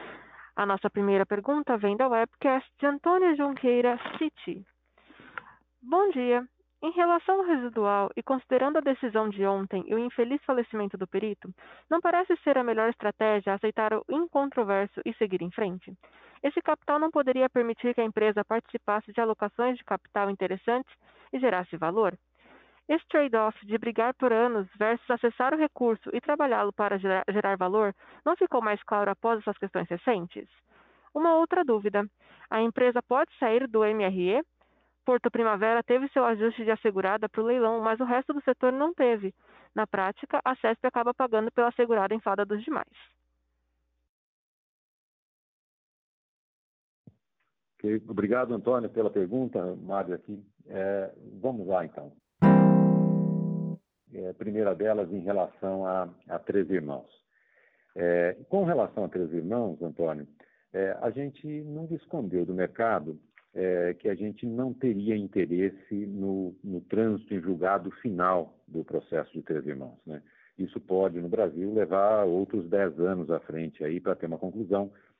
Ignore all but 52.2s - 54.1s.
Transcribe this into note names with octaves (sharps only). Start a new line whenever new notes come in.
E3 G3 A#3 C4